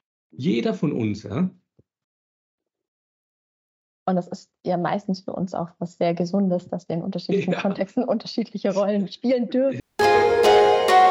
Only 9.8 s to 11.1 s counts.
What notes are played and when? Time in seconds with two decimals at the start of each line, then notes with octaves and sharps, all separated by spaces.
9.99 F4 G#4 C5 D#5 G#5
10.14 A#4
10.29 A#4
10.43 F4 G#4 C5 D#5 F#5
10.88 F#4 C#5 F#5 C6